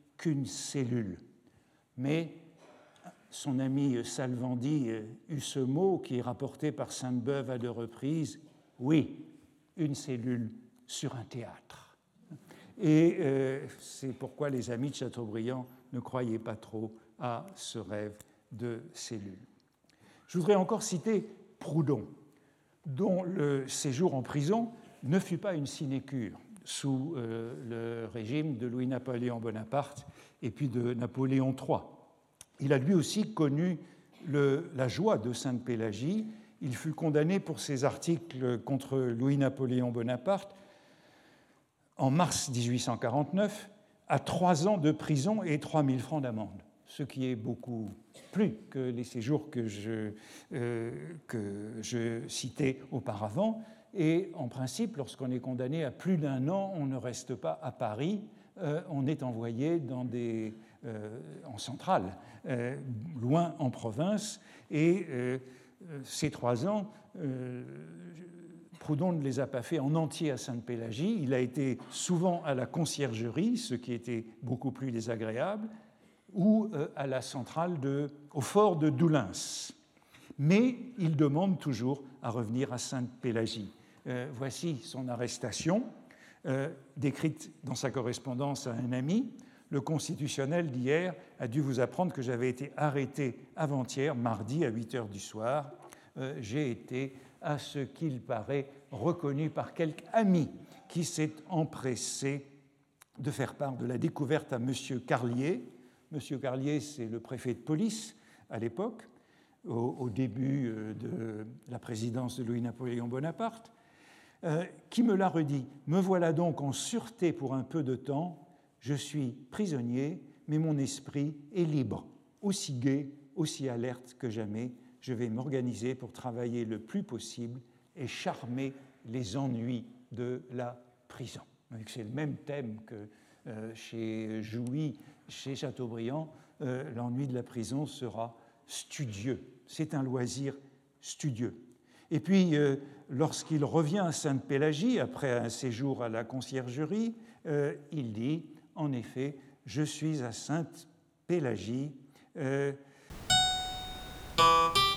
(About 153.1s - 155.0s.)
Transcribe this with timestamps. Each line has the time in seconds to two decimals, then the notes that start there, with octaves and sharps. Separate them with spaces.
153.30 F#5
154.38 E3
154.76 G4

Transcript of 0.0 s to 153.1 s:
qu'une cellule. Mais son ami Salvandi eut ce mot qui est rapporté par Sainte-Beuve à deux reprises, oui, une cellule sur un théâtre. Et euh, c'est pourquoi les amis de Chateaubriand ne croyaient pas trop à ce rêve de cellule. Je voudrais encore citer Proudhon, dont le séjour en prison ne fut pas une sinécure sous euh, le régime de Louis-Napoléon Bonaparte et puis de Napoléon III. Il a lui aussi connu la joie de Sainte-Pélagie. Il fut condamné pour ses articles contre Louis-Napoléon Bonaparte en mars 1849 à trois ans de prison et 3000 francs d'amende. ce qui est beaucoup plus que les séjours que je, que je citais auparavant. Et en principe, lorsqu'on est condamné à plus d'un an, on ne reste pas à Paris, on est envoyé dans des, en centrale, loin en province. Et ces trois ans, Proudhon ne les a pas fait en entier à Sainte-Pélagie. Il a été souvent à la conciergerie, ce qui était beaucoup plus désagréable, ou euh, à la centrale au fort de Doulins. Mais il demande toujours à revenir à Sainte-Pélagie. Euh, voici son arrestation, euh, décrite dans sa correspondance à un ami. Le constitutionnel d'hier a dû vous apprendre que j'avais été arrêté avant-hier, mardi à 8 heures du soir. J'ai été à ce qu'il paraît reconnu par quelque ami qui s'est empressé de faire part de la découverte à M. Carlier. M. Carlier, c'est le préfet de police à l'époque, au, début euh, de la présidence de Louis-Napoléon Bonaparte, euh, qui me l'a redit. Me voilà donc en sûreté pour un peu de temps. Je suis prisonnier, mais mon esprit est libre, aussi gai, aussi alerte que jamais je vais m'organiser pour travailler le plus possible et charmer les ennuis de la prison. C'est le même thème que euh, chez Jouy, chez Chateaubriand, euh, l'ennui de la prison sera studieux. C'est un loisir studieux. Et puis, euh, lorsqu'il revient à Sainte-Pélagie, après un séjour à la conciergerie, il dit, en effet, je suis à Sainte-Pélagie